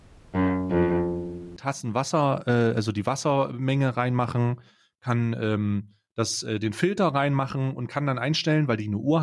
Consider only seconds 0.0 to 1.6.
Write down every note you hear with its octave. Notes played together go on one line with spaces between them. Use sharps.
F#2
F2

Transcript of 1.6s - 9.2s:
Tassen Wasser, äh, also die Wassermenge reinmachen, kann ähm, das, äh, den Filter reinmachen und kann dann einstellen, weil die eine Uhr